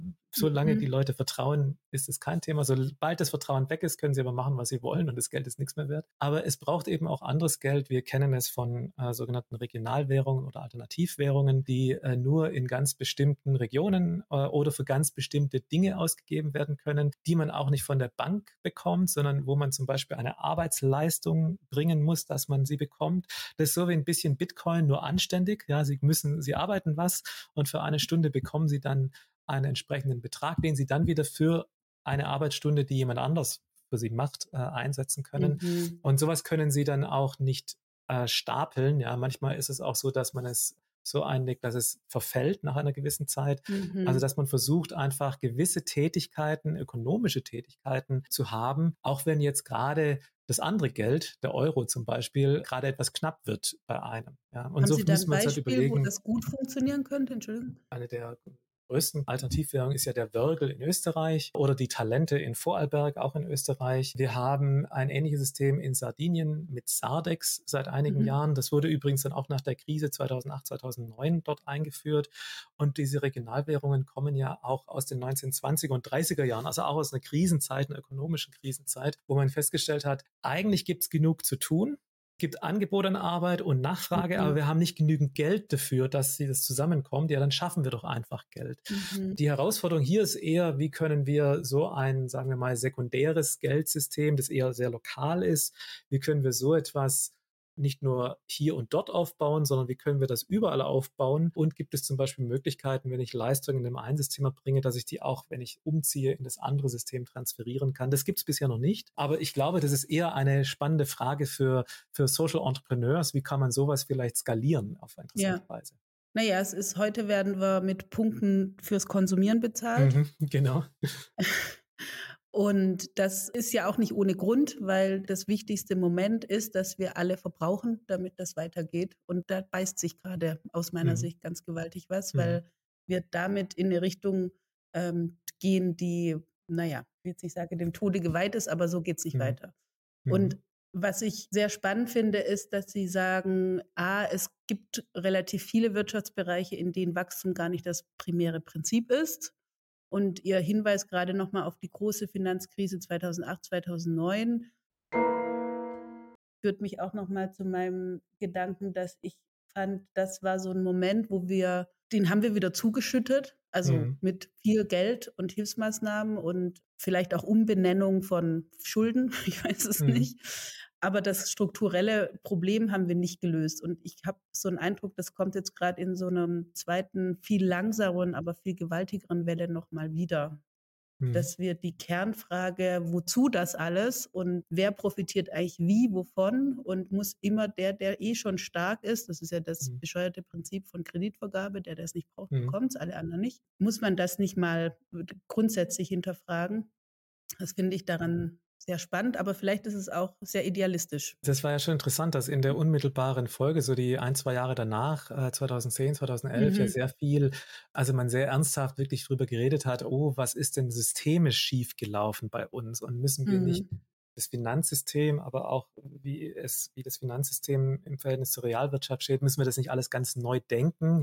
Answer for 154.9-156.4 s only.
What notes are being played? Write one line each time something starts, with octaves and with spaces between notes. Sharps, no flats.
A#3 E4 B4 A#5 C7